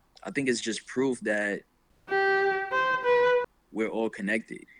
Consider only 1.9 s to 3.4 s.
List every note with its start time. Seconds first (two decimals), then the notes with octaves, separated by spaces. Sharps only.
2.10 G4
2.72 C5
3.04 B4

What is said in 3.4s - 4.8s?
we're all connected